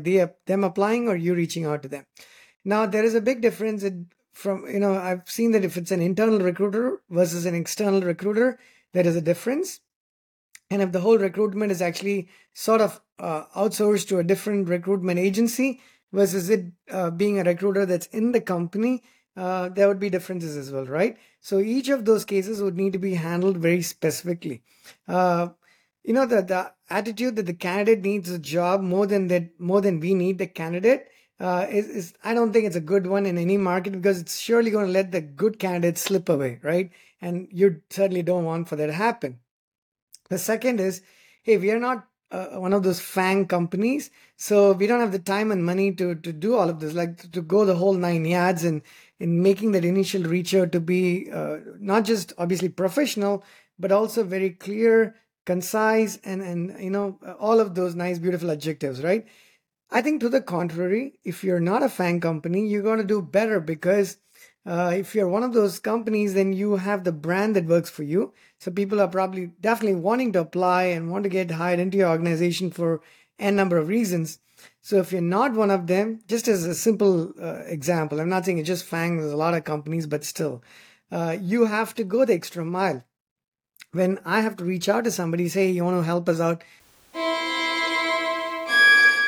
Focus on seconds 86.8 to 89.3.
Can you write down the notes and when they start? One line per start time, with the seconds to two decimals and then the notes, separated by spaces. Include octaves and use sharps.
87.16 E4 C6
88.67 D6 G#6